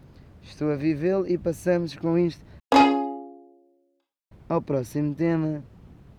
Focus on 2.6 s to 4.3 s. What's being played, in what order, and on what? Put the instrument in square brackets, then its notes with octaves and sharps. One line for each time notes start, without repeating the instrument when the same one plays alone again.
[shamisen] C#4 F4 G#4